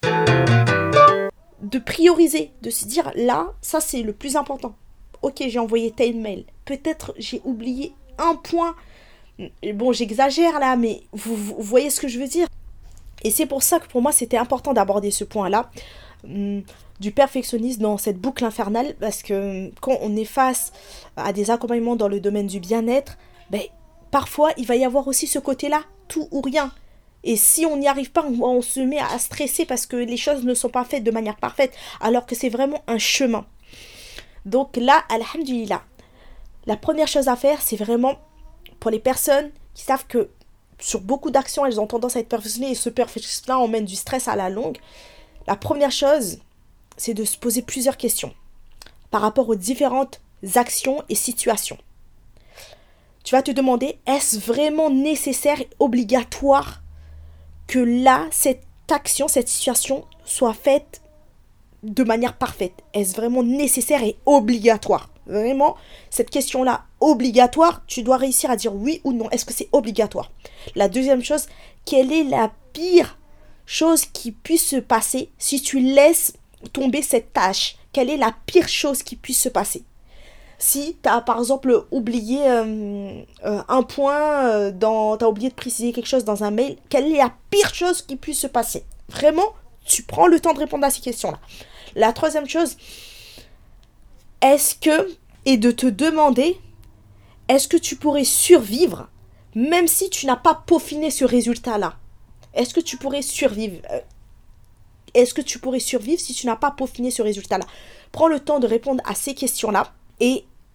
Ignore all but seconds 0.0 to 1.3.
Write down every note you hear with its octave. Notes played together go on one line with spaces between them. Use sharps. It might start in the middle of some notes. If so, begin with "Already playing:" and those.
E3 F#3 A3
E2 C3 F4
A#2 F#3 F4
G2 E3 G3
D3 D5
G3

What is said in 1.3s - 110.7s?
de prioriser, de se dire, là, ça c'est le plus important. Ok, j'ai envoyé tel mail. Peut-être j'ai oublié un point. Bon, j'exagère là, mais vous, voyez ce que je veux dire. Et c'est pour ça que pour moi, c'était important d'aborder ce point-là hum, du perfectionnisme dans cette boucle infernale, parce que hum, quand on est face à des accompagnements dans le domaine du bien-être, ben, parfois, il va y avoir aussi ce côté-là, tout ou rien. Et si on n'y arrive pas, on, on, se met à stresser parce que les choses ne sont pas faites de manière parfaite, alors que c'est vraiment un chemin. Donc là, alhamdulillah, la première chose à faire, c'est vraiment pour les personnes qui savent que sur beaucoup d'actions, elles ont tendance à être perfectionnées et ce perfectionnisme-là emmène du stress à la longue. La première chose, c'est de se poser plusieurs questions par rapport aux différentes actions et situations. Tu vas te demander, est-ce vraiment nécessaire et obligatoire que là, cette action, cette situation soit faite de manière parfaite? Est-ce vraiment nécessaire et obligatoire? Vraiment, cette question-là, obligatoire, tu dois réussir à dire oui ou non. Est-ce que c'est obligatoire? La deuxième chose, quelle est la pire chose qui puisse se passer si tu laisses tomber cette tâche Quelle est la pire chose qui puisse se passer? Si tu as par exemple oublié euh, euh, un point, euh, dans, tu as oublié de préciser quelque chose dans un mail, quelle est la pire chose qui puisse se passer? Vraiment, tu prends le temps de répondre à ces questions-là. La troisième chose, est-ce que et de te demander est-ce que tu pourrais survivre même si tu n'as pas peaufiné ce résultat-là? Est-ce que tu pourrais survivre? Est-ce que tu pourrais survivre si tu n'as pas peaufiné ce résultat-là? Prends le temps de répondre à ces questions-là et